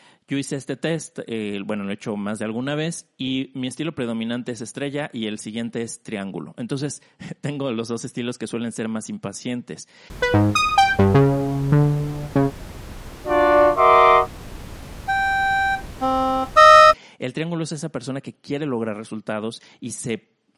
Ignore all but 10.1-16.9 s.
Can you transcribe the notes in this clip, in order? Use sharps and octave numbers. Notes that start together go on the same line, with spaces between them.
B4
G#2
D#6
G5
G2
C#3
D3
C#3
D4 F4 F#4 D5
F#4 A#4 D#5 E5 C6 D6
G5
C4
D#5 D#6 E6